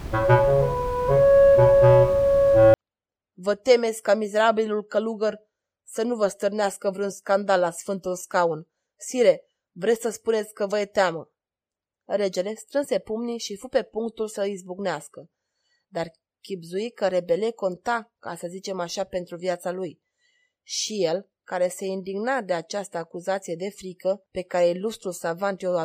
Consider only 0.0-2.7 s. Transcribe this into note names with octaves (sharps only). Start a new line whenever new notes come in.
A2 C#5
B2
C#3
B4
C#3 C#5
B2 C#5
B2
C#5
A2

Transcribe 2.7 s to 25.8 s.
Vă temeți ca mizerabilul călugăr să nu vă stârnească vreun scandal la Sfântul Scaun. Sire, vreți să spuneți că vă e teamă? Regele strânse pumnii și fu pe punctul să izbucnească, dar chipzui că rebele conta, ca să zicem așa, pentru viața lui. Și el, care se indigna de această acuzație de frică, pe care ilustrul savant o